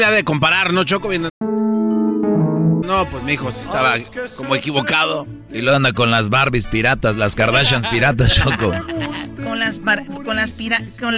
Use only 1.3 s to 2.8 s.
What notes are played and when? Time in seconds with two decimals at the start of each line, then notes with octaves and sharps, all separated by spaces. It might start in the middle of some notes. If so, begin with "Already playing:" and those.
1.41 A3 G#4
1.58 A4
1.74 E4
1.91 D#4
2.07 B3
2.23 G#3 A3
2.35 E3
2.40 D#3 B3
2.56 E3 B3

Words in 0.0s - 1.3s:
ha de comparar, ¿no, Choco? Viendo,